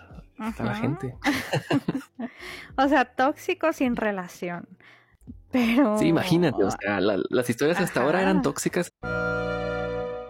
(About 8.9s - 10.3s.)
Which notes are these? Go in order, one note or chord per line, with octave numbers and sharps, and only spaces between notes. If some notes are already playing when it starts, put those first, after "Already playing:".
A#1 B3 D5 D#5 F6